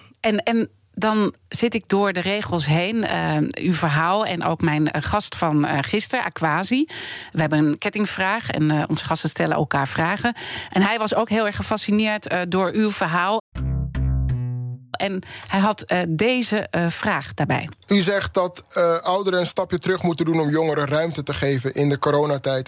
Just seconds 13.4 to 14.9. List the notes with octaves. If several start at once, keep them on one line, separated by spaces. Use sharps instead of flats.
C2 E3
C2
B2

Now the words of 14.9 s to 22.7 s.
En hij had deze vraag daarbij. U zegt dat ouderen een stapje terug moeten doen om jongeren ruimte te geven in de coronatijd.